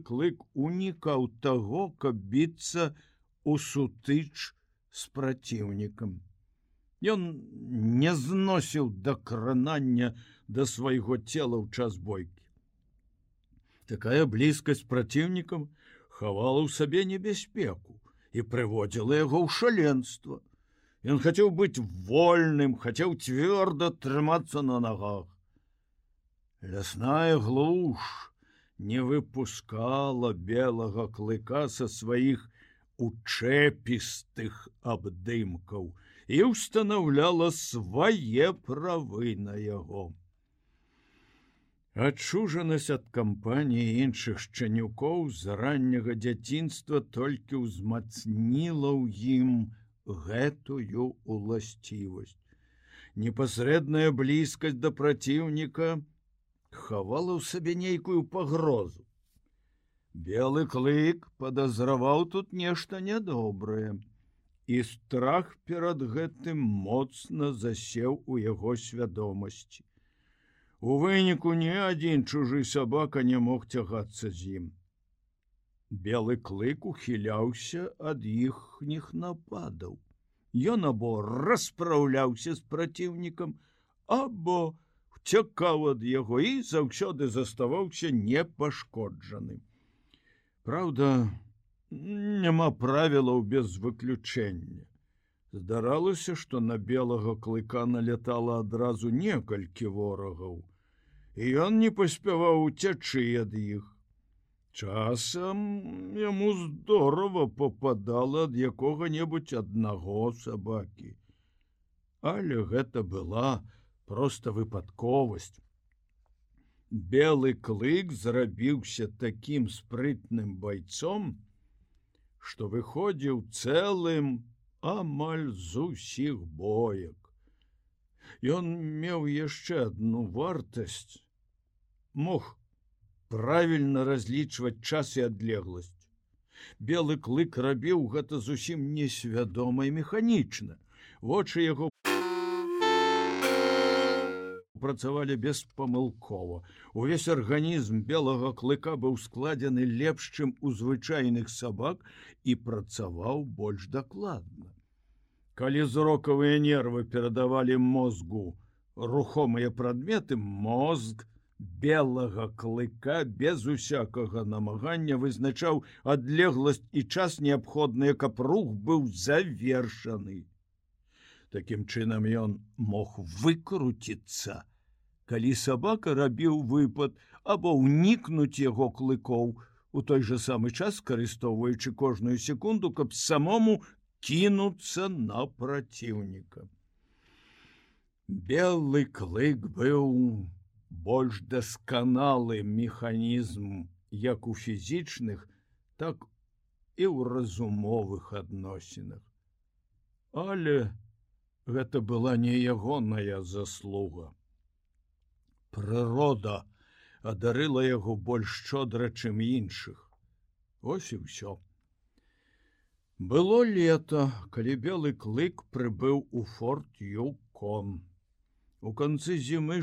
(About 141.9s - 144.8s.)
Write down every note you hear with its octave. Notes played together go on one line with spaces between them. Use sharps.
G2 F4
F#3
F#2 A4
C4 A#4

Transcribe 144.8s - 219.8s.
працавалі беспамылкова. Увесь арганізм белага клыка быў складзены лепш, чым у звычайных сабак і працаваў больш дакладна калі зрокавыя нервы перадавалі мозгу рухомыя прадметы мозг белага клыка без усякага намагання вызначаў адлегласць і час неабходныя каб рух быў завершаны Такім чынам ён мог выкруціцца калі сабака рабіў выпад або ўнікнуць яго клыкоў у той жа самы час карыстовваючы кожную секунду каб самому кінуцца на праціўніка. Белы клык быў больш дасканалы механізм як у фізічных, так і ў разумовых адносінах. Але гэта была не ягоная заслуга. Прырода адарыла яго больш шчодра, чым іншых. Вось і ўсё. Было лето, калі белы клык прыбыў у форт Юкон. У канцы зімы